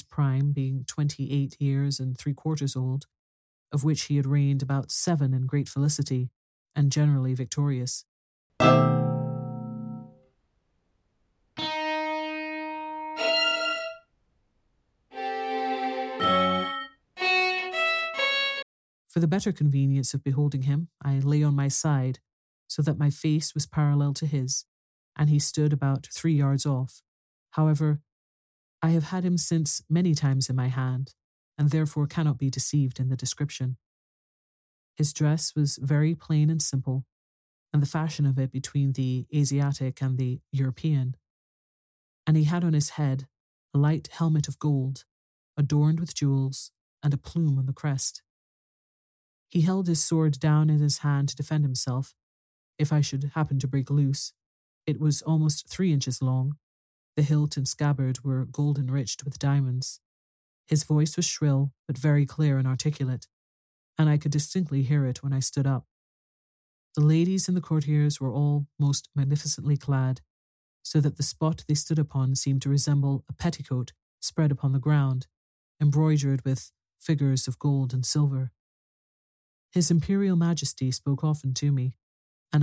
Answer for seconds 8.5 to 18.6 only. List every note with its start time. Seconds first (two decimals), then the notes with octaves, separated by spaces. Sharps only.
8.60 B2 D#3 A3 C4 G4 E5
11.59 D#4
13.18 E5 F6
15.13 C4 G4 A4
16.20 F#2 F#3 C#4 C#6 E6 A#6 G7
17.18 F#4
17.72 E5
18.15 C#5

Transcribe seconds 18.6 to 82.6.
For the better convenience of beholding him, I lay on my side, so that my face was parallel to his, and he stood about three yards off. However, I have had him since many times in my hand, and therefore cannot be deceived in the description. His dress was very plain and simple, and the fashion of it between the Asiatic and the European. And he had on his head a light helmet of gold, adorned with jewels, and a plume on the crest. He held his sword down in his hand to defend himself, if I should happen to break loose. It was almost three inches long. The hilt and scabbard were gold enriched with diamonds. His voice was shrill, but very clear and articulate, and I could distinctly hear it when I stood up. The ladies and the courtiers were all most magnificently clad, so that the spot they stood upon seemed to resemble a petticoat spread upon the ground, embroidered with figures of gold and silver. His Imperial Majesty spoke often to me, and